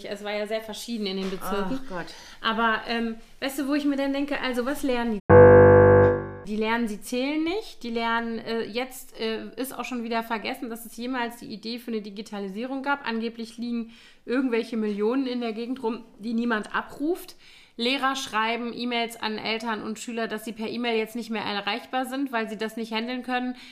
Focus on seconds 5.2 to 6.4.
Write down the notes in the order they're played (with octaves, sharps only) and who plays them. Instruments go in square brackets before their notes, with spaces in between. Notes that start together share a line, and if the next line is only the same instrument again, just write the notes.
[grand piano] G1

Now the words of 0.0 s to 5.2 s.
Es war ja sehr verschieden in den Bezirken. Ach Gott. Aber ähm, weißt du, wo ich mir dann denke, also was lernen die?